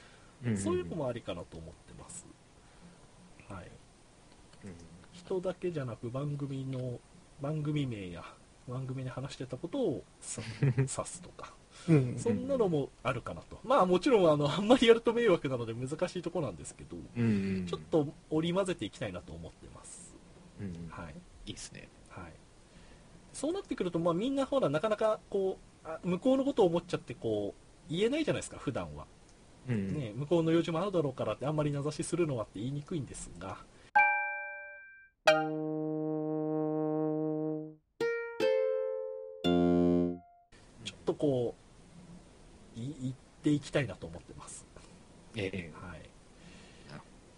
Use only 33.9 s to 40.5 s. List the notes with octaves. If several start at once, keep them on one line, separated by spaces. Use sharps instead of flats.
D5 G#5 A#5 G6 D7
D#3 D#5 G5 F6
A#4
A4 C5
F2 F5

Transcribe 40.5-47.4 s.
ちょっとこう、い言っていきたいなと思ってます。ええ。はい。